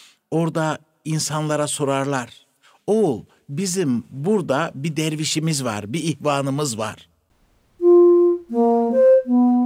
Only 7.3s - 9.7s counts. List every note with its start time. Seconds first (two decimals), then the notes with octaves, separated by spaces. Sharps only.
7.81 F4
8.51 A#3
8.92 C5
9.26 B3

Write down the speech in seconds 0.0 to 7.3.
orada insanlara sorarlar. Oğul bizim burada bir dervişimiz var, bir ihvanımız var.